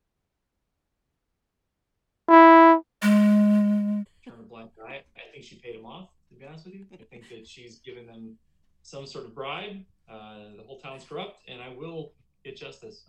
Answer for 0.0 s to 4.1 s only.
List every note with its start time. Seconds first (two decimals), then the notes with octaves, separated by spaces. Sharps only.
2.29 E4
3.02 G#3